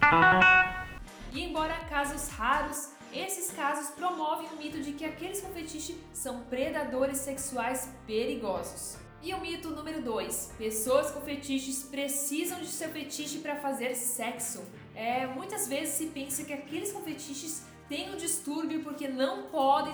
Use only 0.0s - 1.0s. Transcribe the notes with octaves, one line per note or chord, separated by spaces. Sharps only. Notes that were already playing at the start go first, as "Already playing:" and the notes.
D4
E3
F#4
F#3
F#4